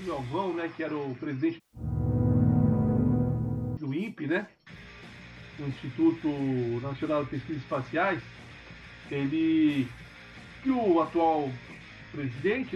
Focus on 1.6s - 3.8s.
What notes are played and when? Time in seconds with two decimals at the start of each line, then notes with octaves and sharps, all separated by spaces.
1.78 G1 D2 A#2 D#3 B3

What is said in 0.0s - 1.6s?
Galvão, né, que era o presidente